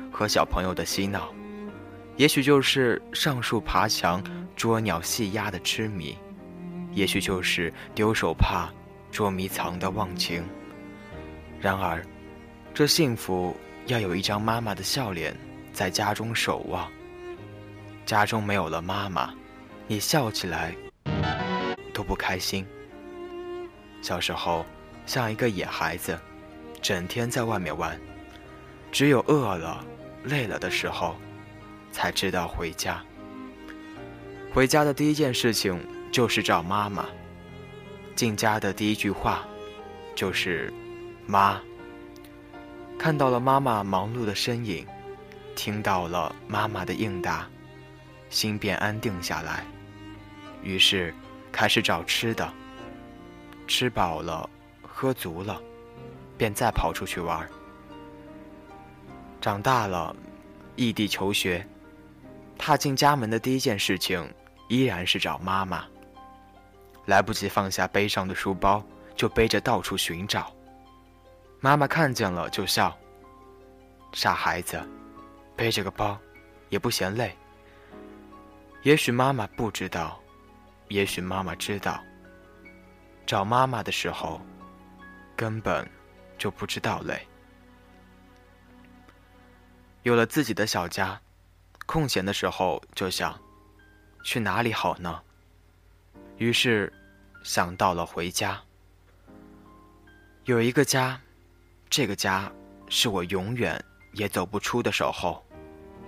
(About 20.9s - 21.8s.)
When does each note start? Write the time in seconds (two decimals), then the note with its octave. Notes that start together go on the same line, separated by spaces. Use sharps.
21.06 D2 G2 A#2 D#3
21.23 E5 F#5 G5 A5
21.39 F#3 B4
21.60 A#3 C#4 F#4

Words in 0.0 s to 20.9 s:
和小朋友的嬉闹，也许就是上树爬墙捉鸟戏鸭的痴迷，也许就是丢手帕捉迷藏的忘情。然而，这幸福要有一张妈妈的笑脸在家中守望。家中没有了妈妈，你笑起来。